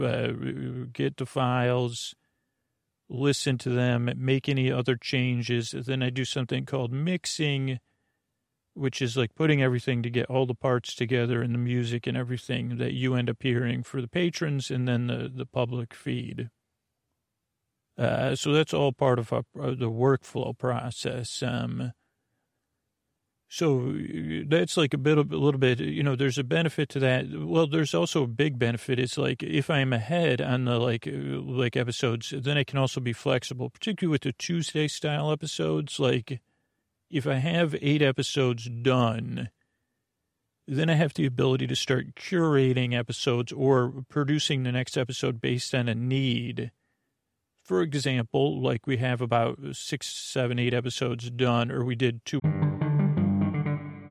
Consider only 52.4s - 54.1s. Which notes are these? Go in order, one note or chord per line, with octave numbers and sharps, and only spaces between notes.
G2 D#3
D3
D3 D#3
G3
G2 F3
D#3
D3
D3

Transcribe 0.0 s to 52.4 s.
uh, get the files, listen to them, make any other changes. Then I do something called mixing, which is like putting everything to get all the parts together and the music and everything that you end up hearing for the patrons and then the, the public feed. Uh, so that's all part of our, the workflow process. Um, so uh, that's like a bit, a little bit, you know, there's a benefit to that. Well, there's also a big benefit. It's like if I'm ahead on the like, uh, like episodes, then I can also be flexible, particularly with the Tuesday style episodes. Like if I have eight episodes done, then I have the ability to start curating episodes or producing the next episode based on a need. For example, like we have about six, seven, eight episodes done, or we did two